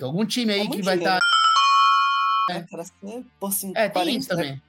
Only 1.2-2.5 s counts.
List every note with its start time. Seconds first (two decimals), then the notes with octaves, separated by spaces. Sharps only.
1.21 F6
1.33 E6
1.44 E6
1.56 C#6